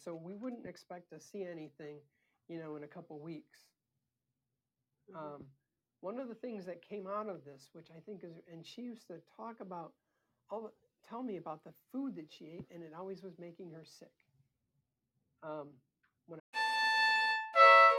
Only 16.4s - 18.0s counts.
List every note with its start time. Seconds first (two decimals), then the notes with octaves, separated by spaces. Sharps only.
16.55 A5
17.55 A#4 C#5 E5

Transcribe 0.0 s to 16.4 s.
so we wouldn't expect to see anything, you know, in a couple weeks. Mm-hmm. Um, one of the things that came out of this, which I think is, and she used to talk about, all tell me about the food that she ate, and it always was making her sick. Um, when